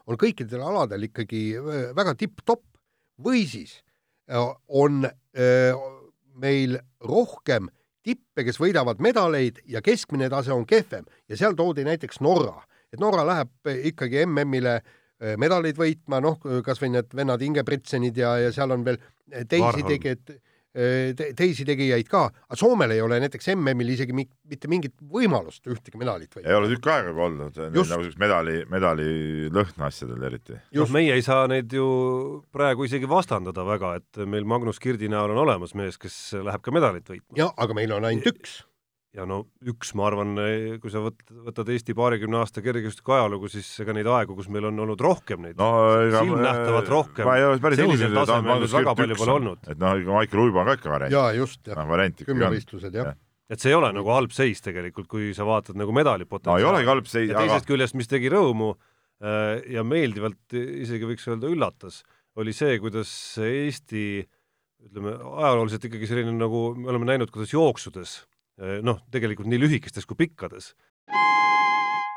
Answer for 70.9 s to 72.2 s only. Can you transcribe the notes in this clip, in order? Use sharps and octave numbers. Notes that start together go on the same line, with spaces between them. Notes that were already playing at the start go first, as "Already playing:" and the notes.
G#5 C6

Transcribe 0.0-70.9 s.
on kõikidel aladel ikkagi äh, väga tipp-topp või siis äh, on äh, meil rohkem tippe, kes võidavad medaleid ja keskmine tase on kehvem ja seal toodi näiteks Norra et Norra läheb ikkagi MM-ile medaleid võitma, noh, kas või need vennad Ingebritsenid ja, ja seal on veel teisi tegijaid te, teisi tegijaid ka, aga Soomel ei ole näiteks MM-il isegi mi mitte mingit võimalust ühtegi medalit võita. ei ole tükk aega ka olnud, nagu medali, medali lõhna asjadel eriti. noh, meie ei saa neid ju praegu isegi vastandada väga, et meil Magnus Kirdi näol on olemas mees, kes läheb ka medalit võitma. jah, aga meil on ainult üks ja no üks, ma arvan, kui sa võt-, võtad Eesti paarikümne aasta kergejõustiku ajalugu, siis ega neid aegu, kus meil on olnud rohkem neid no, silmnähtavalt rohkem, sellisel tasemel nüüd väga palju pole olnud. et noh, Maicel Uibo on ka ikka variant. jaa, just, jah no,. kümnevõistlused, jah ja. et see ei ole nagu halb seis tegelikult, kui sa vaatad nagu medalipotentsiaali no,. ei olegi halb seis, aga teisest küljest, mis tegi rõõmu äh, ja meeldivalt isegi võiks öelda üllatas, oli see, kuidas Eesti ütleme, ajalooliselt ikkagi selline nagu, me oleme näinud, kuidas jooksudes noh, tegelikult nii lühikestes kui pikkades